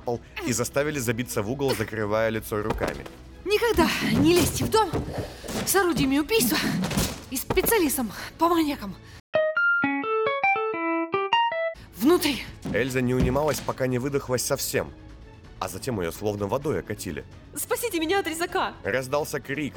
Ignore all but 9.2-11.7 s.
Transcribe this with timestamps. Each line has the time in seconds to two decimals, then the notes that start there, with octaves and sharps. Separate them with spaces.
9.35 D#5
9.57 F6
9.84 C#4
10.04 A4
10.27 C#5
10.44 G5
10.56 A4
10.74 E4
11.14 G4
11.33 A#5
11.52 E5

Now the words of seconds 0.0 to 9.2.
пол и заставили забиться в угол, закрывая лицо руками. Никогда не лезьте в дом с орудиями убийства и специалистом по маньякам